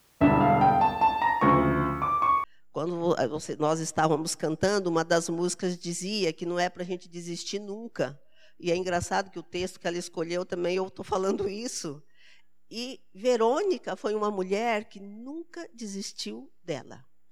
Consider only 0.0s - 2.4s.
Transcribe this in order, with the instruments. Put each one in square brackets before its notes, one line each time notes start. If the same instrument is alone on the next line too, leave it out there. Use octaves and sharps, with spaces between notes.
[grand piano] E1 E2 D3 G3 D4 E5
F5
G5
A5
A5
A#5
D2 C#3 F3 C#6
D6
C#6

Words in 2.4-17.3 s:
Quando nós estávamos cantando, uma das músicas dizia que não é para a gente desistir nunca. E é engraçado que o texto que ela escolheu também eu estou falando isso. E Verônica foi uma mulher que nunca desistiu dela.